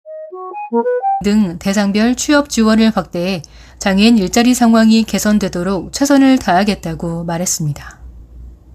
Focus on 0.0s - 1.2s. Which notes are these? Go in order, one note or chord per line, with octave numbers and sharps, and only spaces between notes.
D#5
F#4
G#5
A#3
B4
G5